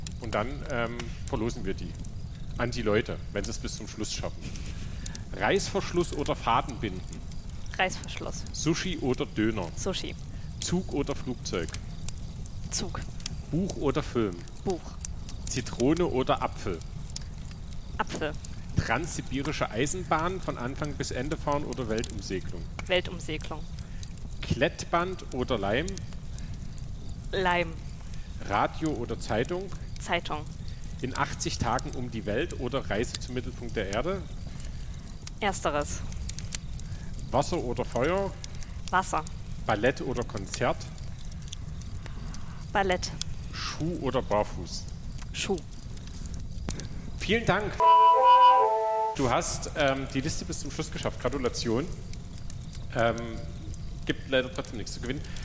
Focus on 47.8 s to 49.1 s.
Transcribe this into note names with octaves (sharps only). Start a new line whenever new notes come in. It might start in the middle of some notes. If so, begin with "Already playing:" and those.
Already playing: A4 E5 B5
C5 G5 B5
A4 E5 A5